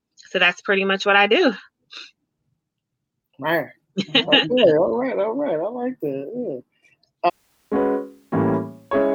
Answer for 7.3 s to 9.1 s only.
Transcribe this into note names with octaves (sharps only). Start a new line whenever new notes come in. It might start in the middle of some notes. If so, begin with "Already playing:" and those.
G#3 C#4 F#4 B4
A2 E3 G3 A#3 C#4
G#3 C#4 E4 G#4 C#5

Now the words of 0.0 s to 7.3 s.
So that's pretty much what I do. Man. Okay, all right, all right. I like that. Yeah.